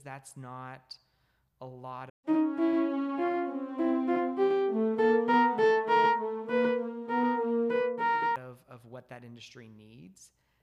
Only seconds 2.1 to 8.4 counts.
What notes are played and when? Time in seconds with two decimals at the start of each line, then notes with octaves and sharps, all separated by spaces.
2.28 C#4 D#4
2.58 E4
3.19 F4
3.49 C4
3.79 E4
4.08 F4
4.38 G4
4.68 A3
4.99 A#3 A4
5.28 B3 A#4
5.58 A3 A4
5.89 A#4
6.18 A3
6.49 A#3 B4
6.79 A#3
7.09 B3 A#4
7.39 A#3
7.70 B4
7.99 A#4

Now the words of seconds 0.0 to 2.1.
that's not a lot